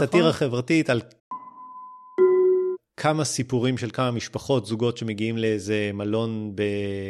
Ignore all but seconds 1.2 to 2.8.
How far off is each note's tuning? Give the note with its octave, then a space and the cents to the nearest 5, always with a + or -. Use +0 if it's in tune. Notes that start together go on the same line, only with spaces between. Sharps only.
B5 +40
F#4 +0